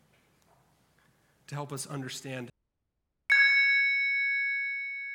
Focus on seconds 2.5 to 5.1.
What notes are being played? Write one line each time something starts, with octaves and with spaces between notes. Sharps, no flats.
G#6 C#7